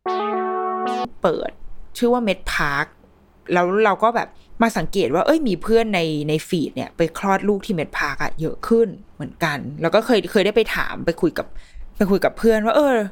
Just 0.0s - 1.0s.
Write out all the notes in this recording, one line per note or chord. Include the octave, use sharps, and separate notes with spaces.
A3 F#4
G#4
F#4
B3